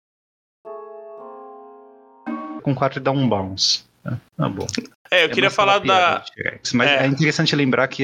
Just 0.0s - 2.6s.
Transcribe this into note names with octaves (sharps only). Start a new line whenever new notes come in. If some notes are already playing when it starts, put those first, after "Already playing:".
A3 G#4
A#3 C4
A#3 D4 D#4 C#5 D#5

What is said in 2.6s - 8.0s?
com quatro e dá um bounce. Tá bom. É, eu é queria falar da. Mas é. é. interessante lembrar que,